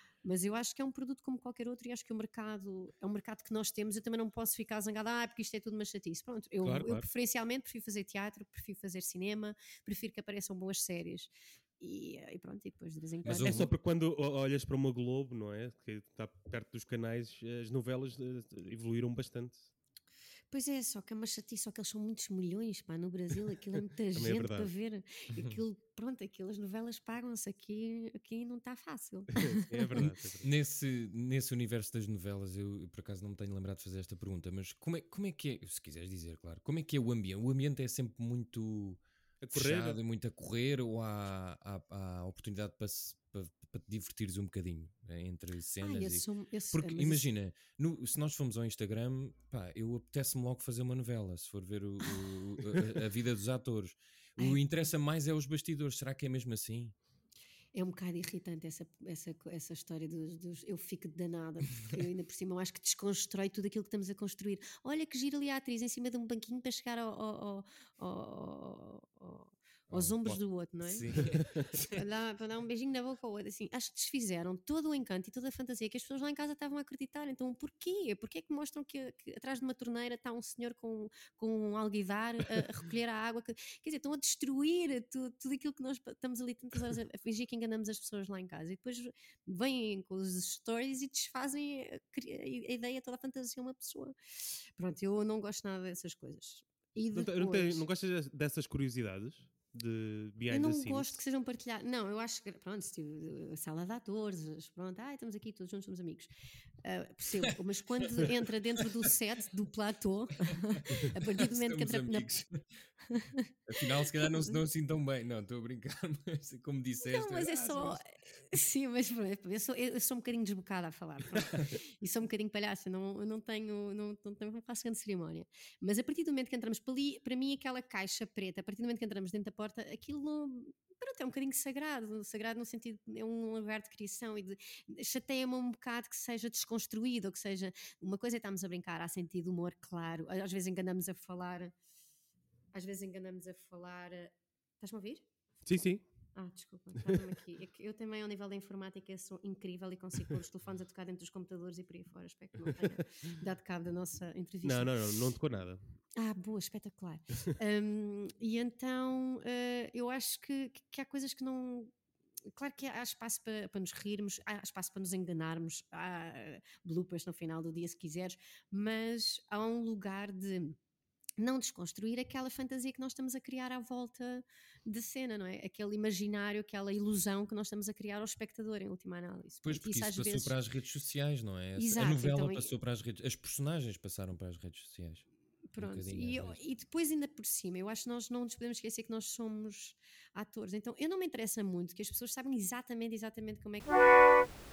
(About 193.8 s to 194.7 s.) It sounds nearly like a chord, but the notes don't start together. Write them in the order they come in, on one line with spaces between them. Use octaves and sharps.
D4 F#4 B4